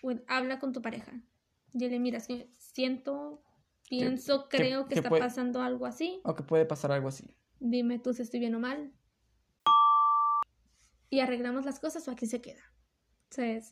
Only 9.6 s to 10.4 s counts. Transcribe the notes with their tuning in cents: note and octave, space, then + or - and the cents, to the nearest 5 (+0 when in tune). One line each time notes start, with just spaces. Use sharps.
A5 +40 D6 -10